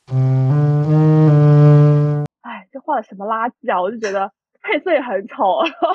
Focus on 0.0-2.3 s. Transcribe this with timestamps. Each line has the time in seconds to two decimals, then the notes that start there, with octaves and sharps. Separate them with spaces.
0.11 C3
0.50 D3
0.89 D#3
1.27 D3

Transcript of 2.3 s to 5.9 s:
哎这画的什么垃圾啊！我就觉得配色也很丑，